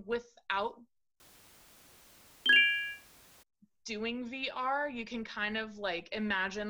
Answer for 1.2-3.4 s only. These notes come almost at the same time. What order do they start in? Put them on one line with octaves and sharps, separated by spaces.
G7 G#6 F7 D7